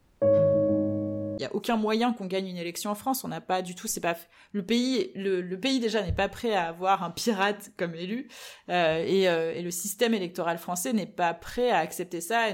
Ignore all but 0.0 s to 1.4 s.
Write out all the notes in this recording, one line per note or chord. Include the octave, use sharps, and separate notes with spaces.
G#2 C#5
D#3
G#2
G#2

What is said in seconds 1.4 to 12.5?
n'y a aucun moyen qu'on gagne une élection en France. On n'a pas du tout, c'est pas le pays, le, le pays déjà n'est pas prêt à avoir un pirate comme élu, euh, et, euh, et, le système électoral français n'est pas prêt à accepter ça et